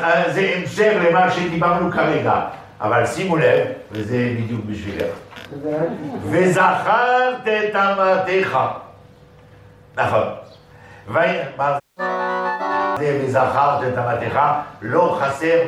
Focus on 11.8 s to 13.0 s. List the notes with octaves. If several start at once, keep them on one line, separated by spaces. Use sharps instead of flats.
F#3 B3 F#4 D5
E5
A5
B5
A5
G3 D4 F#4 E5
A5
G5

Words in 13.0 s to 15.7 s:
זה וזכרת את אמתך? לא חסר